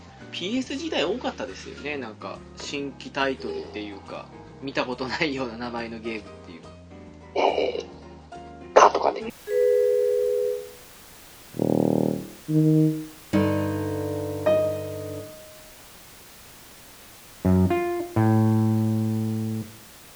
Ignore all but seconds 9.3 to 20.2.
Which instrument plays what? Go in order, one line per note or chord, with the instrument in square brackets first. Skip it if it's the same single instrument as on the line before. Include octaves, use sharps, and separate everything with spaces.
[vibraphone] G#4 B4
[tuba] D#1
D#3
[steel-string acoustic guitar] G2 D3 D#4
[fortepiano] D#5
[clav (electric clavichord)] F#2
F4
A2